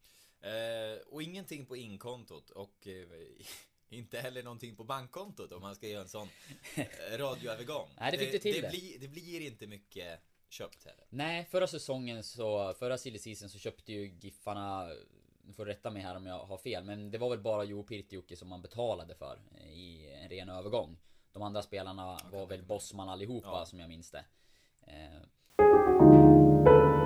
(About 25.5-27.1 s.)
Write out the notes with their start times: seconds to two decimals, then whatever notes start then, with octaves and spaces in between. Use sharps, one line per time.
25.59 G#4
25.73 G4
25.87 F#4
25.99 D#2 D3 F3 G#3 D#4 F4
26.66 A4 B4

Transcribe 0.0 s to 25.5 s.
Eh, och ingenting på inkontot och eh, inte heller någonting på bankkontot om man ska göra en sån eh, radioövergång. Nej, det fick du till det. det. Blir, det blir inte mycket köpt heller. Nej, förra säsongen så, förra silly så köpte ju Giffarna, nu får rätta mig här om jag har fel, men det var väl bara Jo Pirtijoki som man betalade för i en ren övergång. De andra spelarna var väl Bosman allihopa Ja. som jag minns det. Eh,